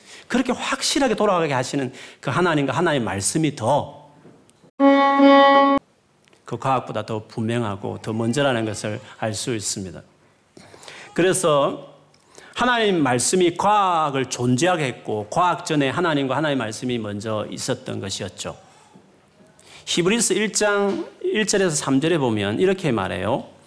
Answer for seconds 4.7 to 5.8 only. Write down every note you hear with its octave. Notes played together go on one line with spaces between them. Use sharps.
C#4
C#4